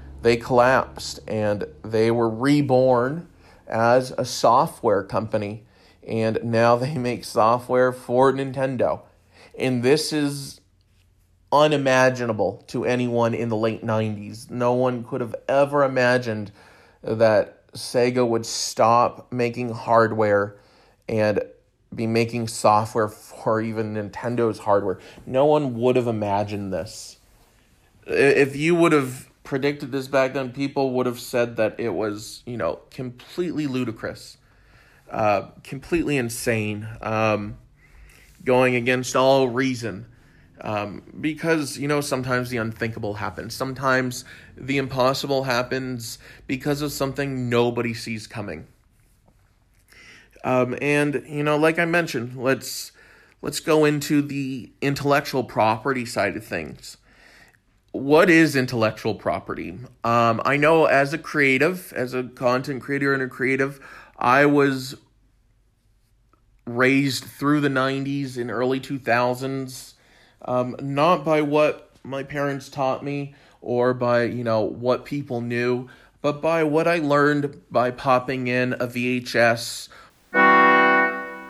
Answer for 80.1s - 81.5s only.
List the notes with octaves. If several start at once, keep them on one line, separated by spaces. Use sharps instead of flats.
E3 G3 C4 F#4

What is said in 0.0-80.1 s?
they collapsed and they were reborn as a software company. And now they make software for Nintendo. And this is unimaginable to anyone in the late 90s. No one could have ever imagined that Sega would stop making hardware and be making software for even Nintendo's hardware. No one would have imagined this. If you would have predicted this back then, people would have said that it was, you know, completely ludicrous, uh, completely insane, um, going against all reason. Um, because, you know, sometimes the unthinkable happens. Sometimes the impossible happens because of something nobody sees coming. Um, and, you know, like I mentioned, let's let's go into the intellectual property side of things. What is intellectual property? Um, I know as a creative, as a content creator and a creative, I was raised through the 90s and early 2000s um, not by what my parents taught me or by you know what people knew, but by what I learned by popping in a VHS